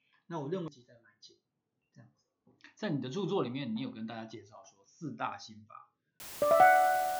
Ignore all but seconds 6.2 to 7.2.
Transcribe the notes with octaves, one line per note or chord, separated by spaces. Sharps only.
D5
E5
F#5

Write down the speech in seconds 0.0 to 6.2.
那我认为在买进这样子。在你的著作里面，你有跟大家介绍说四大心法